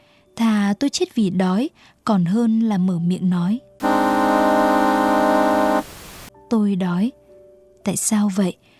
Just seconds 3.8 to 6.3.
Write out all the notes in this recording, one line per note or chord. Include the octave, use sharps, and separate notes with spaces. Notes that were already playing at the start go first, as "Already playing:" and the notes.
G#3 C4 D4 D#4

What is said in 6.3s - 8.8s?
tôi đói. Tại sao vậy?